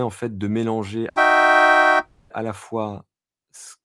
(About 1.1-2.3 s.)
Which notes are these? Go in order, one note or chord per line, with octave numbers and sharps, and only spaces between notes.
D#4 F#4 E5 G5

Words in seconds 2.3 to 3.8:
à la fois ce